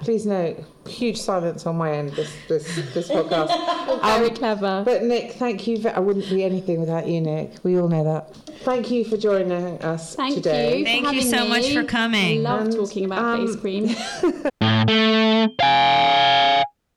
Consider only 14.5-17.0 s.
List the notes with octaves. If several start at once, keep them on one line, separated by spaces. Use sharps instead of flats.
A2
A3
F5 G#5